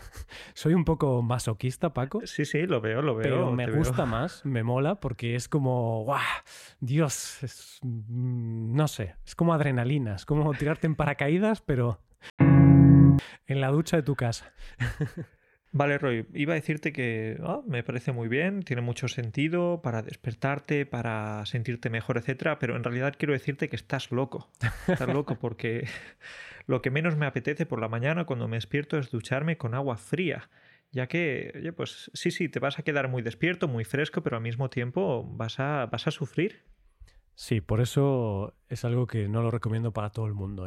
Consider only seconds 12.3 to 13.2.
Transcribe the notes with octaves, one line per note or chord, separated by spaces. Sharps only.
F2 C#3 E3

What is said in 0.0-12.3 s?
Soy un poco masoquista, Paco. Sí, sí, lo veo, lo veo. Pero me gusta más, me mola, porque es como, ¡guau! Dios, es, mm, no sé, es como adrenalina, es como tirarte en paracaídas, pero